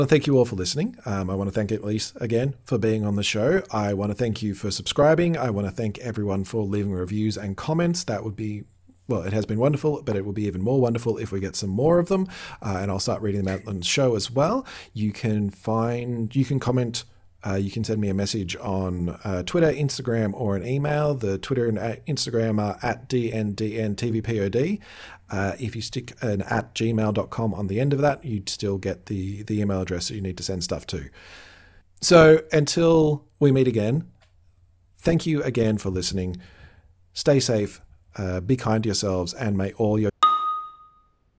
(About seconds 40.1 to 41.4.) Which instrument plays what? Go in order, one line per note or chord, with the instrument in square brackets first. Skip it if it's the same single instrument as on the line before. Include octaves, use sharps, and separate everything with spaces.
[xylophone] D#6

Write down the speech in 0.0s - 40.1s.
to thank you all for listening. Um, I want to thank Elise again for being on the show. I want to thank you for subscribing. I want to thank everyone for leaving reviews and comments. That would be well, it has been wonderful, but it will be even more wonderful if we get some more of them. Uh, and I'll start reading them out on the show as well. You can find, you can comment. Uh, you can send me a message on uh, Twitter, Instagram, or an email. The Twitter and Instagram are at DNDNTVPOD. Uh, if you stick an at gmail.com on the end of that, you'd still get the, the email address that you need to send stuff to. So until we meet again, thank you again for listening. Stay safe uh, be kind to yourselves and may all your